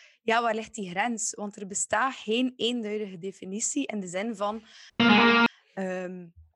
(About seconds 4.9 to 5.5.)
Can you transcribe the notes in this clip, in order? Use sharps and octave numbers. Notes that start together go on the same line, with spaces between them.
A#3
G#3
A#3